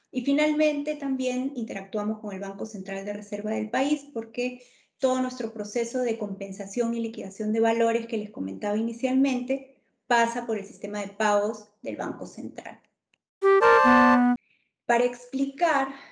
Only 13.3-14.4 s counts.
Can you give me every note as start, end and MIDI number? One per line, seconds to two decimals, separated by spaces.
13.42 13.59 67
13.61 13.77 70
13.61 14.14 72
13.61 14.14 74
13.61 14.14 81
13.84 14.32 59